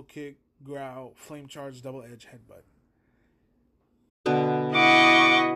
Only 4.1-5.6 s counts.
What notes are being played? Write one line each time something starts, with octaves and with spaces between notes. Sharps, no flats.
B2 D3 B3
E4 D#5 F#5 C#6 D6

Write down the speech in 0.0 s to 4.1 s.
kick, growl, flame charge, double edge, headbutt.